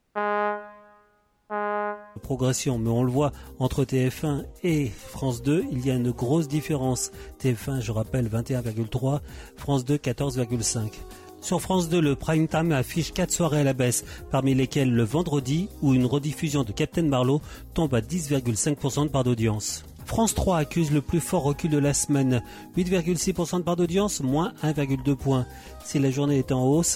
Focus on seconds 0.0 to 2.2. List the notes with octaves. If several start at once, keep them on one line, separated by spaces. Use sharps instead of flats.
G#3
G#3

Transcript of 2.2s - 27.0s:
progression, mais on le voit entre TF1 et France 2, il y a une grosse différence. TF1, je rappelle, 21,3, France 2, 14,5. Sur France 2, le prime time affiche 4 soirées à la baisse, parmi lesquelles le vendredi, où une rediffusion de Captain Marlowe tombe à 10,5% de part d'audience. France 3 accuse le plus fort recul de la semaine. 8,6% de part d'audience, moins 1,2 points. Si la journée est en hausse,